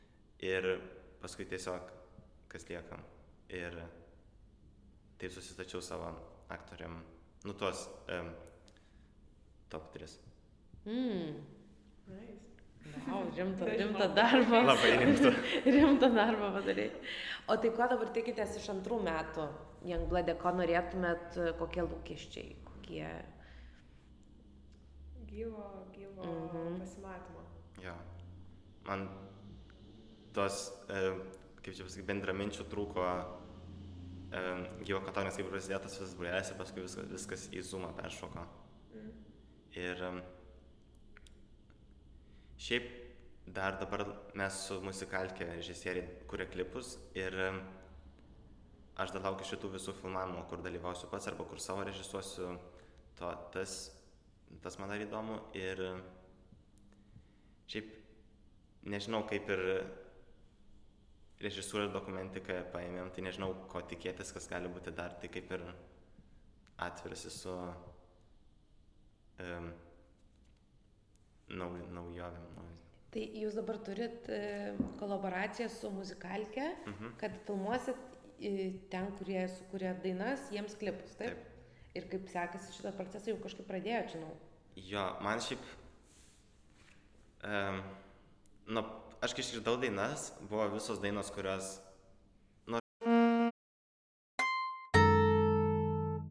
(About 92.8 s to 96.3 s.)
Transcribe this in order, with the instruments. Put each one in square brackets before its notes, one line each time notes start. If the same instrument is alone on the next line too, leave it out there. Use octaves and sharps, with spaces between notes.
[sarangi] A#3
[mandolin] C6
[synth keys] F#2 D#3 G#3 [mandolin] A4 A#5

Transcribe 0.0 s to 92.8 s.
ir paskui tiesiog kas liekam. Ir taip susistačiau savo aktoriam, nu tuos um, top 3. Mm. Nice. Wow, rimtą, rimtą darbą. Labai rimtą. rimtą darbą padarė. O tai ko dabar tikitės iš antrų metų? Jangbladė, ko norėtumėt, kokie lūkesčiai, kokie... Gyvo, gyvo mm -hmm. pasimatymo. Jo. Man tos, e, kaip čia pasakyti, bendraminčių trūko e, gyvo katonės, kaip prasidėjo tas visas būrelės ir paskui viskas, viskas į zoomą peršoko. Mm. Ir e, Šiaip dar dabar mes su muzikalkė režisieriai kuria klipus ir aš dar laukiu šitų visų filmavimų, kur dalyvausiu pats arba kur savo režisuosiu. To, tas, tas man dar įdomu ir šiaip nežinau kaip ir režisūrą ir dokumentiką paėmėm, tai nežinau, ko tikėtis, kas gali būti dar, tai kaip ir atviras esu um, nauj, naujovėm. Nauj. Tai jūs dabar turit e, kolaboraciją su muzikalke, mhm. kad filmuosit ten, kurie sukūrė dainas, jiems klipus, taip? taip. Ir kaip sekasi šitą procesą, jau kažkaip pradėjo, žinau. Jo, man šiaip... Um, nu, aš kai išgirdau dainas, buvo visos dainos, kurios... Nu,